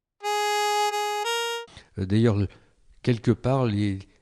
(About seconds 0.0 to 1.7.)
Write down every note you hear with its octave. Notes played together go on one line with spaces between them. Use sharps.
G#4
G#4
A#4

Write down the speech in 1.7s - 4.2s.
D'ailleurs, quelque part, les,